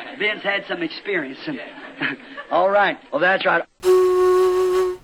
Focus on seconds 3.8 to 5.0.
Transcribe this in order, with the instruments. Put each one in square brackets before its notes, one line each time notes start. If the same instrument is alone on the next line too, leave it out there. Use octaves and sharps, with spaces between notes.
[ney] F#4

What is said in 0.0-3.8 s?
Ben's had some experience. All right. Well, that's right.